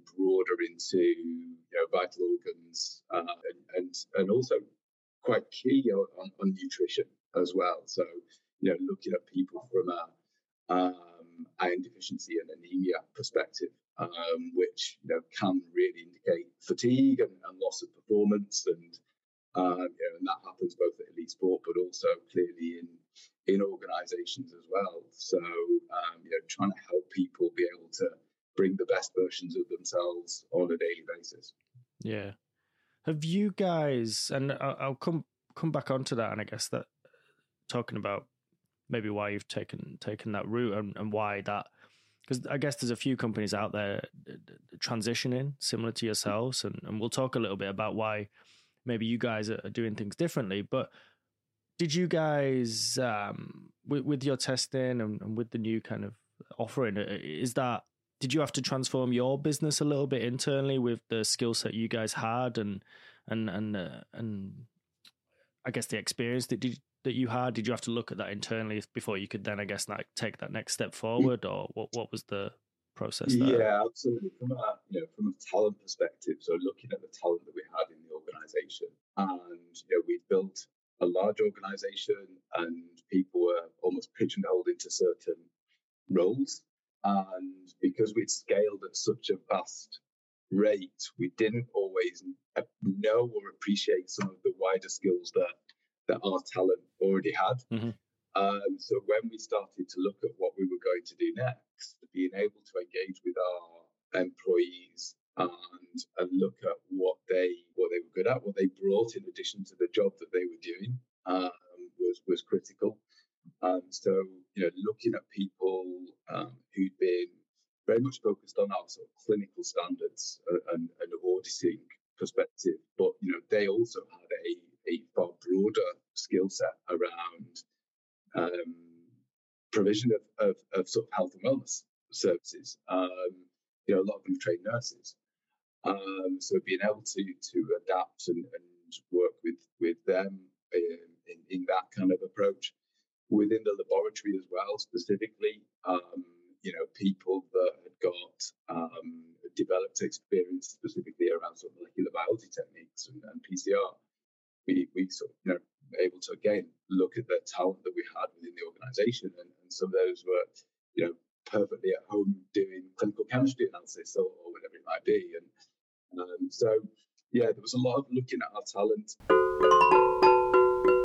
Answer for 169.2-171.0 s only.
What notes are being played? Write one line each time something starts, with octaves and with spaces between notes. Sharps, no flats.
F#4 A4 C5
F#4 A4 C5
C6
B5
F#4 B4 A5
F#4 B4 A5
F#4 B4
F#4 B4